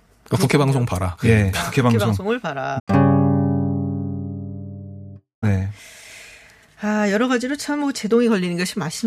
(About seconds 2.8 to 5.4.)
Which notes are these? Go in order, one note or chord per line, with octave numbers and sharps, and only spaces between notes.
G2 C#3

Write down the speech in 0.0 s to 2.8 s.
그러니까 국회 방송 봐라. 예, 국회 방송. 방송을 봐라.